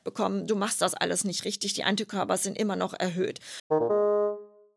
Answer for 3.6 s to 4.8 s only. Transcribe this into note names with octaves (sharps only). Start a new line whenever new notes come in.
D#3
A#2
G#3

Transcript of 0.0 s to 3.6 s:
bekommen, du machst das alles nicht richtig, die Antikörper sind immer noch erhöht.